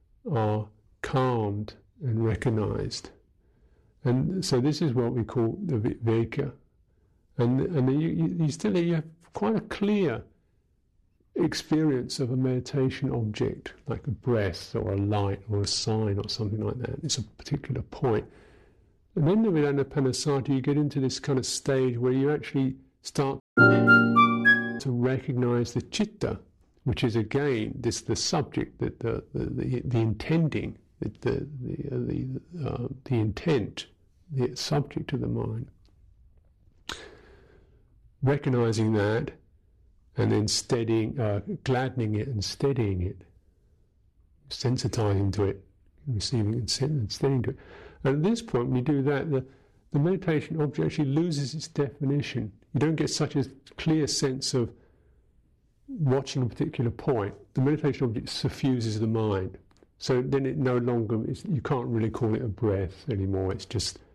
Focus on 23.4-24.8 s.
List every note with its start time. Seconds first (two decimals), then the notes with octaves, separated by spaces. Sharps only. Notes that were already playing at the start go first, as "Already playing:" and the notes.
23.57 A#2 F#3 A#3 D4 G4 F6
23.87 F6
24.16 D6
24.45 G#6